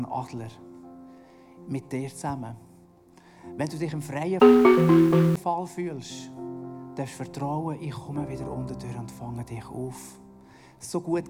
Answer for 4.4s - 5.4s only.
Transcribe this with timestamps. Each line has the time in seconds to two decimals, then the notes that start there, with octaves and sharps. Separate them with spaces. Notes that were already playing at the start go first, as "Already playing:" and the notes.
4.41 B3 G#4
4.65 F#4
4.77 E3
4.89 E4
5.13 E3 F#4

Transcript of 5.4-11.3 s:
Fall fühlst, darfst vertrauen, ich komme wieder unten durch und fange dich auf. So gut